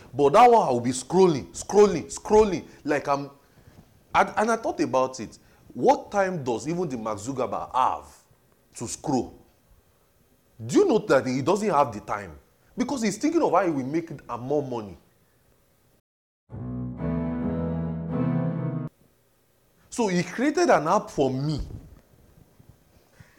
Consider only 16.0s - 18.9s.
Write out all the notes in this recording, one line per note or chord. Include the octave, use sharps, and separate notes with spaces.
B1
D2 D3 E3 A3 B3
E2 D3 E3 G#3 A#3
C3 D#3 E3 A3 B3 C4
C3 D#3